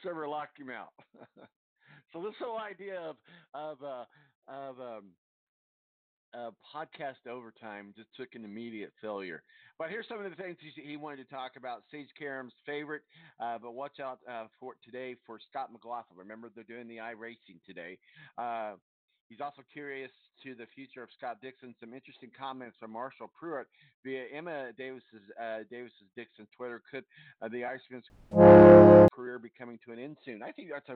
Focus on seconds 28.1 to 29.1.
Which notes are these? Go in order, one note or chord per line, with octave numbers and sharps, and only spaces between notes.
G#2 F3 G#3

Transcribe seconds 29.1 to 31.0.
career be coming to an end soon? I think that's a